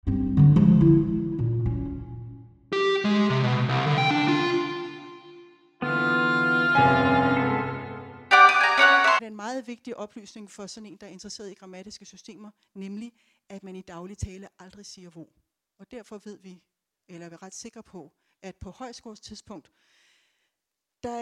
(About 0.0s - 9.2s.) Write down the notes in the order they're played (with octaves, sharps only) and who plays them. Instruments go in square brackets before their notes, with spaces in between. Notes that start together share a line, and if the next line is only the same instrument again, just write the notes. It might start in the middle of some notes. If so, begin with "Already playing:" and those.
[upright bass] G2 C4
D3 F#3
F3 G#3
E4
A#2
C#4
[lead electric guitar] G4
G#3
C3
B2
C2
D3
G5
D4
F4
[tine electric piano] D3 [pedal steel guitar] E3 B3 [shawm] F4
[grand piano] F1 G#5 [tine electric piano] G2 C3 C4 [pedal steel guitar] C#4
[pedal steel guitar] G#3 B3 A4
[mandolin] G4 D5 F#5 D6
D#6
G#5 A#5
C#4 C#5 F#5 F#6
E5 C6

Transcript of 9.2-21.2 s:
den meget vigtige oplysning for sådan en, der er interesseret i grammatiske systemer, nemlig at man i daglig tale aldrig siger hvor. Og derfor ved vi, eller er vi ret sikre på, at på højskolestidspunkt, der,